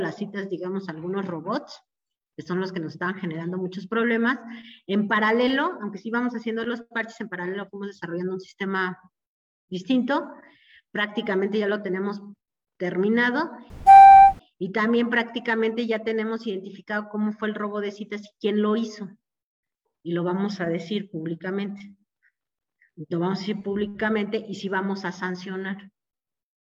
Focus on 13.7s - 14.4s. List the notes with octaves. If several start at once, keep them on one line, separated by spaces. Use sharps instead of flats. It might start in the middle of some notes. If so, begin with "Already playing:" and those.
G5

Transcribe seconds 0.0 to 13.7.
las citas, digamos, algunos robots, que son los que nos estaban generando muchos problemas. En paralelo, aunque sí íbamos haciendo los parches, en paralelo fuimos desarrollando un sistema distinto. Prácticamente ya lo tenemos terminado